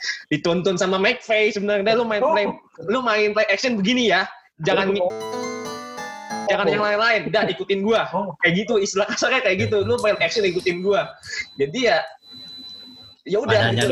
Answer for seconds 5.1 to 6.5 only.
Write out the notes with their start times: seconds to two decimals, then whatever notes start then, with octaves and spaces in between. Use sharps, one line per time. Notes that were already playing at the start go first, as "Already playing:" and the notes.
Already playing: A2
5.21 B5
5.32 B3
5.43 C6
5.65 D4 B5
5.97 G#3 A5
6.30 A2 G#5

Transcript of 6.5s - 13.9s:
jangan yang lain-lain udah ikutin gua Oh. kayak gitu istilah kasarnya kayak gitu lu main action ikutin gua jadi ya ya udah Badannya gitu.